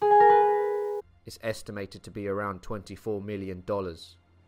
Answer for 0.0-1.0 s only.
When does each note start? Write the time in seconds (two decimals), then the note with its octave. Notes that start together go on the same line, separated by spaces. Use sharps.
0.02 G#4
0.11 G#5
0.20 A#4
0.29 B4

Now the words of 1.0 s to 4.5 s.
is estimated to be around $24 million.